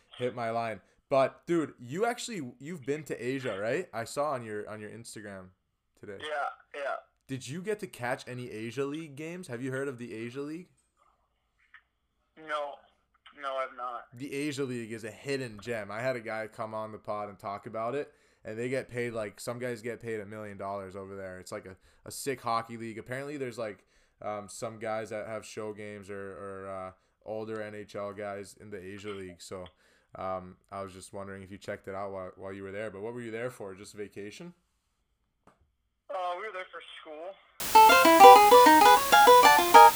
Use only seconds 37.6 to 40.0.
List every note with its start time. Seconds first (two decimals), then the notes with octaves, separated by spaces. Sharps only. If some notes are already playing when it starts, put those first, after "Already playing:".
37.75 A4
37.89 C5 F5
38.05 E4
38.20 G4 B4
38.35 G#4
38.51 B4 D5
38.66 D#4
38.81 G#4 B4
38.97 C#5
39.12 F5 G#5
39.27 B4
39.43 D5 F#5 A5
39.58 F4
39.74 A#4 D#5 G#5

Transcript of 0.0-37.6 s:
hit my line. But dude, you actually you've been to Asia, right? I saw on your on your Instagram today. Yeah, yeah. Did you get to catch any Asia League games? Have you heard of the Asia League? No, no, I've not. the Asia League is a hidden gem. I had a guy come on the pod and talk about it, and they get paid like some guys get paid a million dollars over there. It's like a, a sick hockey league. Apparently, there's like um, some guys that have show games or, or uh, older NHL guys in the Asia League. So um, I was just wondering if you checked it out while, while you were there. But what were you there for? Just vacation? Uh, we were there for school,